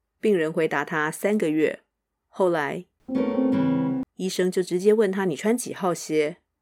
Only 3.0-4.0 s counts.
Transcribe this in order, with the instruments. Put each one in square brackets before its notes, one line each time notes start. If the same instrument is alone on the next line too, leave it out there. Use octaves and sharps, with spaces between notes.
[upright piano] C4
[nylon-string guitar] A3 C#4 F4 A#4 [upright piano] B3
[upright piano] C4
[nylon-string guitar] C#3 E3 G#3 [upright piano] C4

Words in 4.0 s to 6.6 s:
医生就直接问他：“你穿几号鞋？”